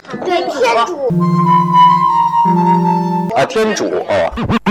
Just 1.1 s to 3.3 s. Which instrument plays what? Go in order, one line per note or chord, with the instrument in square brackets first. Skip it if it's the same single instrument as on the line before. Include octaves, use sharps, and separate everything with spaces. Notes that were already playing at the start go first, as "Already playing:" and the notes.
Already playing: [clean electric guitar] D#3 F3
[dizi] C6
B5
B5
C6
A#5
A#5
[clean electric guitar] F3 G3 [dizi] A#5
[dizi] A5
A#5
A5